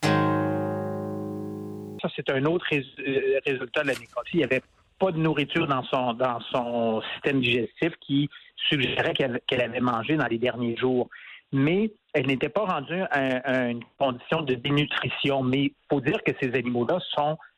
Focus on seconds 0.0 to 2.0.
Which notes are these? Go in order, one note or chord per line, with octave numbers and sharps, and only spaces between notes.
G#2 D#3 F#3 G#3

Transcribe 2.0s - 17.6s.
Ça, c'est un autre euh, résultat de la nécropsie. Il n'y avait pas de nourriture dans son dans son système digestif qui suggérait qu'elle avait mangé dans les derniers jours mais elle n'était pas rendue à, une condition de dénutrition. Mais il faut dire que ces animaux-là sont